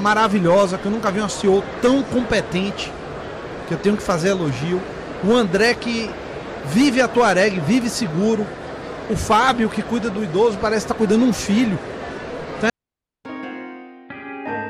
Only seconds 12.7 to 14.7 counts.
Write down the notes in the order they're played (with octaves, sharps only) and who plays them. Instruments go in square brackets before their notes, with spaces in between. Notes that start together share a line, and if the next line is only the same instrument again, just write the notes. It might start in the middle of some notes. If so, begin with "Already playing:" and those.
[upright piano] C4 D#4 [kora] A#4 C#5
[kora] F4 C5 F#5
[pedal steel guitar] C#4 G4 G#4
[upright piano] G#2 A3 A#4 [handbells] D#5 A5 G6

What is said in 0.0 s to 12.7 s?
maravilhosa, que eu nunca vi uma CEO tão competente, que eu tenho que fazer elogio. O André, que vive a Tuareg, vive seguro. O Fábio, que cuida do idoso, parece estar cuidando de um filho. Então